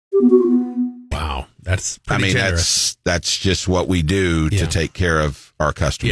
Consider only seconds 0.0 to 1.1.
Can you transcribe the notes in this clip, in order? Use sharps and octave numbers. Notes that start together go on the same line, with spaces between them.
G4
B3
F#4
F4
B3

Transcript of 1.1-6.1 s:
Wow, that's I mean, generous. that's that's just what we do Yeah. to take care of our customer.